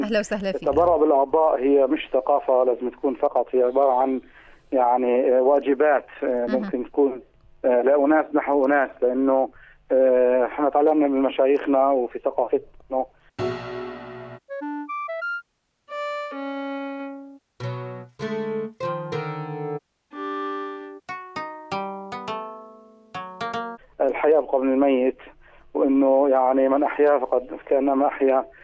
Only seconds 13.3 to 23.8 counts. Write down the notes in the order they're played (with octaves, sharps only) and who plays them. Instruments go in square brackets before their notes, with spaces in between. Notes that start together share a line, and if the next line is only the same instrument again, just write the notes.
[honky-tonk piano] A#1 B2 F#4 E5
[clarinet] C#5
D4
D6
E5
F6
[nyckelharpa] D5
C#4
[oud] B2 F#3
D3 G#3 A3
D#3 F3 C5
D3 D#3 A#4
[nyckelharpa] D4 G4
[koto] F#4
D#4
G3
B3
A3
F#3
A#3
A#3